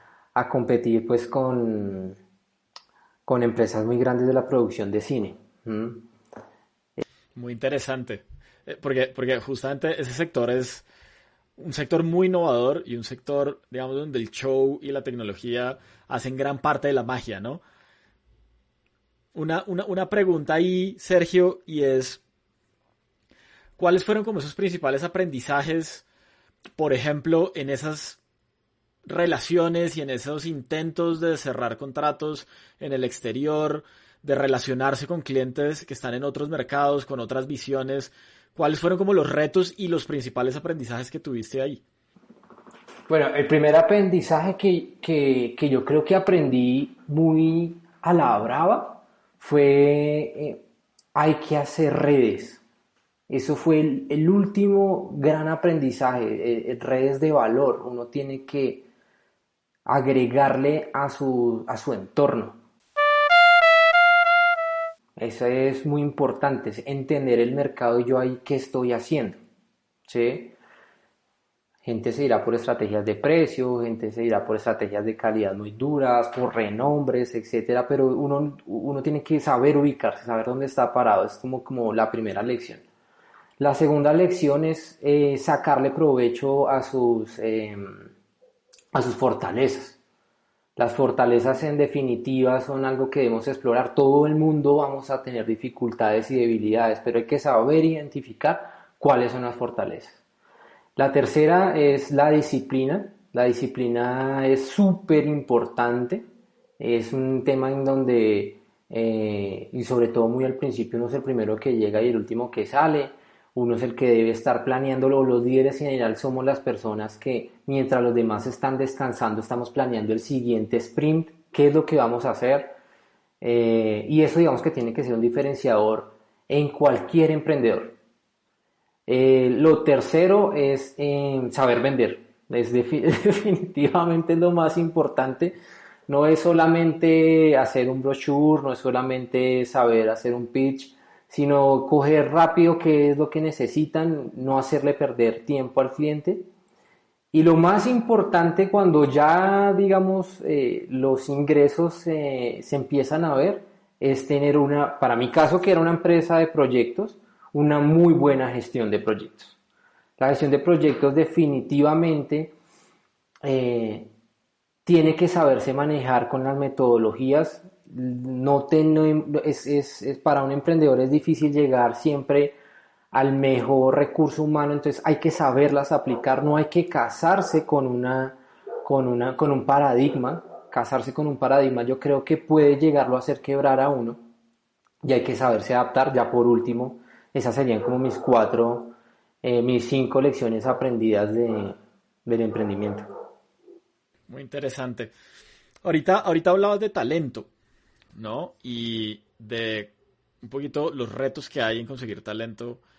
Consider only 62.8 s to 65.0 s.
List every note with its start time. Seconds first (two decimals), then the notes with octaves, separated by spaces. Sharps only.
62.97 D5
63.30 F5
63.61 E5
63.93 F5
64.25 F5
64.56 E5